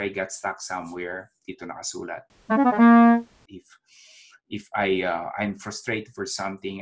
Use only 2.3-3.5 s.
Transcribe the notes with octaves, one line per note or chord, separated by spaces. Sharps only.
A3
C#4
B3
G#3
A#3